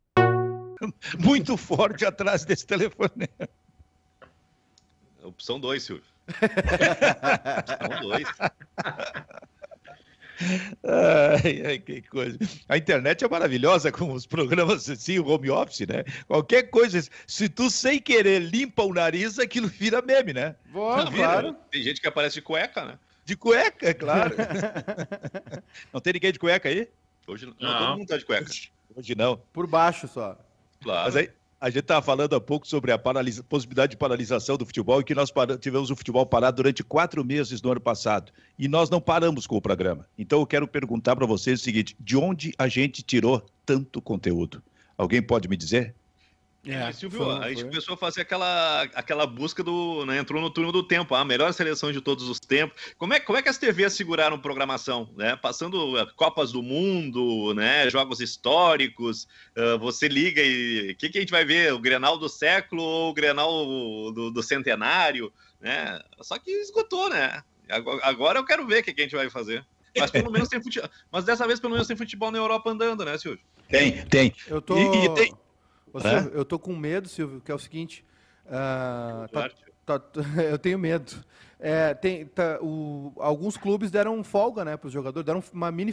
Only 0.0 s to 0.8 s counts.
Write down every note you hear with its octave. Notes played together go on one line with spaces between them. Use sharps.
A#2 F#4